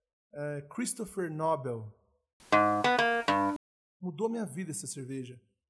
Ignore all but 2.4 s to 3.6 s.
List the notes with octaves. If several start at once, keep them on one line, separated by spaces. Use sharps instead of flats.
G#2
B3
A#3
G2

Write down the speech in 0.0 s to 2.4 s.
é, Christopher Nobel.